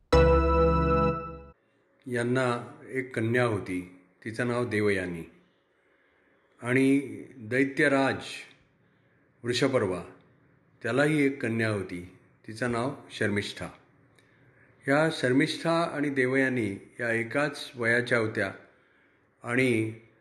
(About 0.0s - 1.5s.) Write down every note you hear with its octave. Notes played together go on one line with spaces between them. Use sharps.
C#2 E3 B4 E6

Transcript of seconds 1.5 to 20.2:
यांना एक कन्या होती तिचं नाव देवयानी. आणि दैत्यराज वृषपर्वा त्यालाही एक कन्या होती तिचं नाव शर्मिष्ठा. ह्या शर्मिष्ठा आणि देवयानी या एकाच वयाच्या होत्या आणि